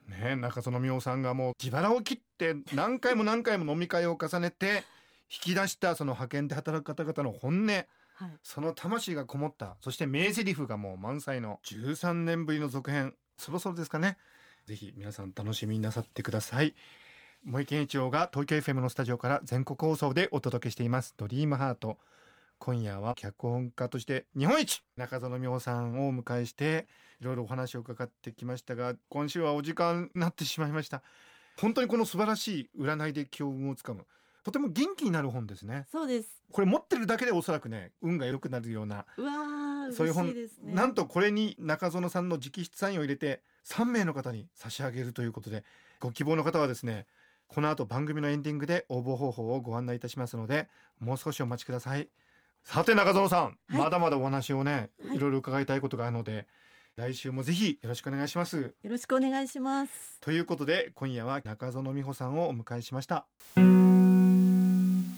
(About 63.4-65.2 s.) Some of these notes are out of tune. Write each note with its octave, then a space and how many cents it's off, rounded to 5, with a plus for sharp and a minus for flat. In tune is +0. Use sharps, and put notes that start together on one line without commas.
F#3 +0 B3 -5